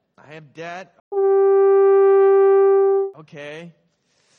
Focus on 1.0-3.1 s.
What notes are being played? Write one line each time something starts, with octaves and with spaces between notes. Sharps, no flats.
G4